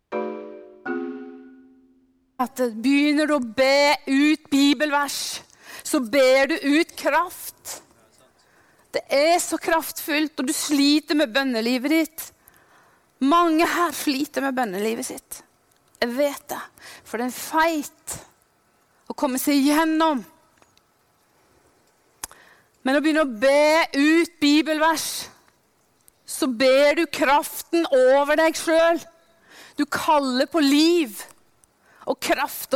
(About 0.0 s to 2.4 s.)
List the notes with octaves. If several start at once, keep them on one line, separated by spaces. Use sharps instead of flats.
A3 D#4 F#4 G#4 B4 D5
B3 C4 F4 G#4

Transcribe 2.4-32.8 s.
at Begynner du å be ut bibelvers, så ber du ut kraft. Det er så kraftfullt, og du sliter med bønnelivet ditt. Mange her sliter med bønnelivet sitt. Jeg vet det, for det er en feit å komme seg gjennom. Men å begynne å be ut bibelvers, så ber du kraften over deg sjøl. Du kaller på liv og kraft